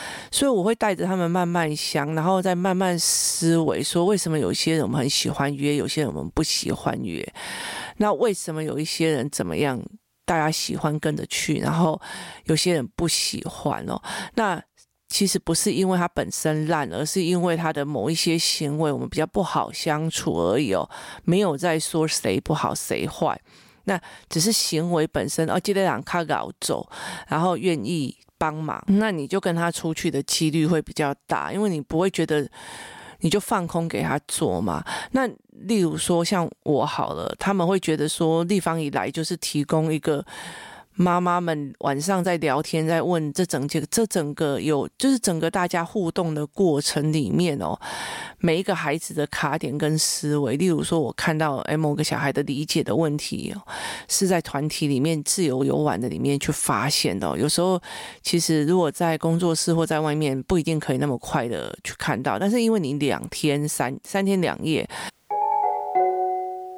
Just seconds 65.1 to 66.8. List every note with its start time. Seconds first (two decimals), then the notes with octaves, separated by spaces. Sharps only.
65.31 G#4 B4 D5 G#5
65.42 A5
65.52 G#5
65.63 G#4 B4 D5 F#5
65.95 F#4 C#5 F#5